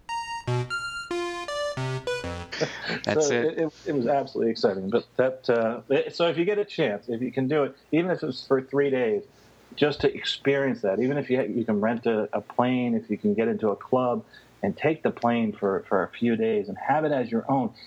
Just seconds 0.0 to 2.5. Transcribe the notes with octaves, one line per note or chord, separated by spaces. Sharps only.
A#5
B2
F6
F4
D5
C3
B4
F2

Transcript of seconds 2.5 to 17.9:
That's so it. It, it. it, was absolutely exciting. But that, uh, so if you get a chance, if you can do it, even if it's for three days, just to experience that, even if you, you can rent a, a plane, if you can get into a club and take the plane for, for a few days and have it as your own,